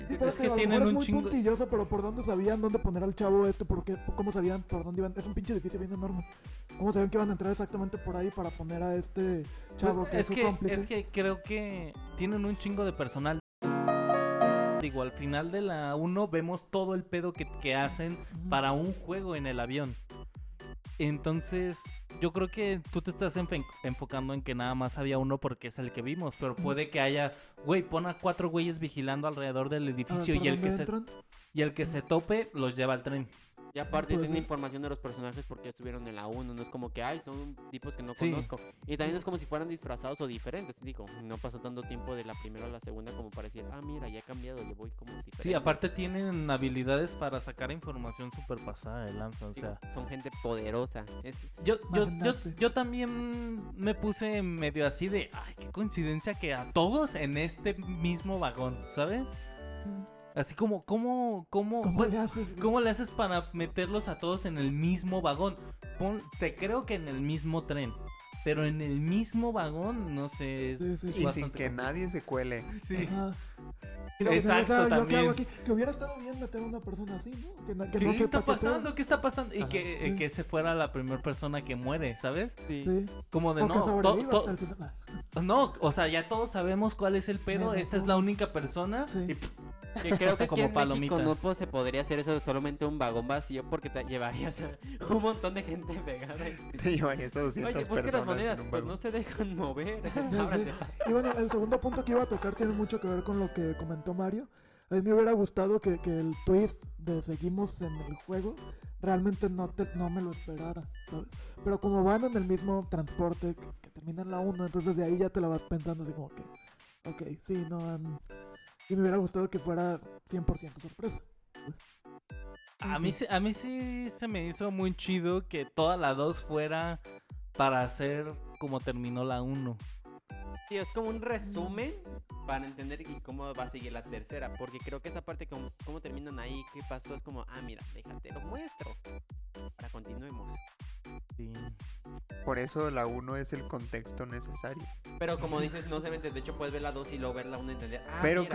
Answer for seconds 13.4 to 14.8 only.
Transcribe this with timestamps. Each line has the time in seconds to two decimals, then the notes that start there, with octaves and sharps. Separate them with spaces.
13.62 C#3 F3 A#3
13.88 D#5
14.09 D#5
14.14 C#5
14.41 C#3 F3 A#3 D#5